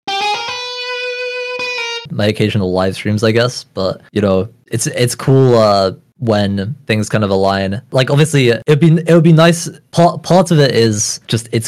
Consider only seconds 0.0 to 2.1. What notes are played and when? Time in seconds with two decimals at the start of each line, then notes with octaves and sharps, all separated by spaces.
0.08 G4
0.21 G#4
0.34 A#4
0.48 B4
1.59 B4
1.78 A#4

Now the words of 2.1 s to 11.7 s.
my occasional live streams, I guess, but you know, it's it's cool uh when things kind of align. Like obviously it'd be it would be nice part part of it is just it's